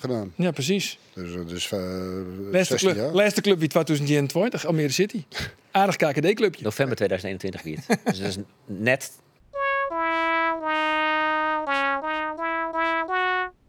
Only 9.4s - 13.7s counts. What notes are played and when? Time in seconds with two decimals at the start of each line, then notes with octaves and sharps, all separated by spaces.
9.55 C#5
9.91 E4
10.61 D#4
11.67 C#4
12.02 D#4
12.37 E4
12.73 E4
13.08 F#4